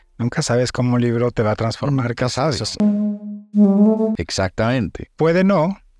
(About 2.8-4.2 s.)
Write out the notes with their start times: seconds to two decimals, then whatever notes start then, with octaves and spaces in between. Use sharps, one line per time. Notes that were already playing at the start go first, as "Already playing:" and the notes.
Already playing: G#3
3.54 G#3
3.65 G3
3.78 G#3
3.86 A3
3.98 A3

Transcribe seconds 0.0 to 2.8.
Nunca sabes cómo un libro te va a transformar, sabes.